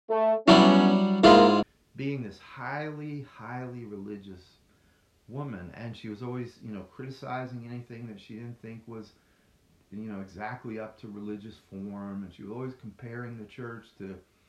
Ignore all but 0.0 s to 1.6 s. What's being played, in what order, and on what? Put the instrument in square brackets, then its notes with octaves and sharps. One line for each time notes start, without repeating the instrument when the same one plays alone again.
[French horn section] A3
[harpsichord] F#3 G3 D4 [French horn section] B3 C#4 [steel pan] E4
[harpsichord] G#2 G#3 F4 [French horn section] A#3 [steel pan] E4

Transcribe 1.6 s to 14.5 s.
being this highly, highly religious woman. And she was always, you know, criticizing anything that she didn't think was, you know, exactly up to religious form. And she was always comparing the church to